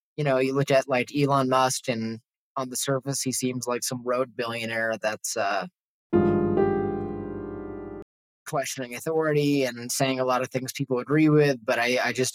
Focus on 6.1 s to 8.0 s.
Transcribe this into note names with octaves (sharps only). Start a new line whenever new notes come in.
G#1 G2 F3 G#3 F4
G4